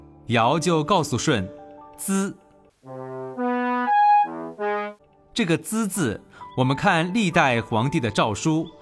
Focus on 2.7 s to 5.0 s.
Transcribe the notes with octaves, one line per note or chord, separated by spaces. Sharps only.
C3
B3
G#5
E2
G#3